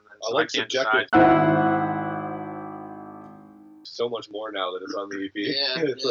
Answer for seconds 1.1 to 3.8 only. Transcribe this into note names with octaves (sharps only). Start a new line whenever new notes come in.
G#1 E4 C5 F#5 E6 F#6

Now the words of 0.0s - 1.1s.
And I so like can't subjective decide.